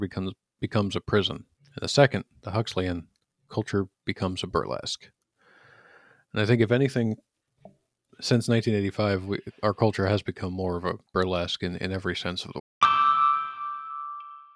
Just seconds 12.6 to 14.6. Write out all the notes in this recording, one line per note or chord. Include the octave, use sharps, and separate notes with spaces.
D6 E6 G6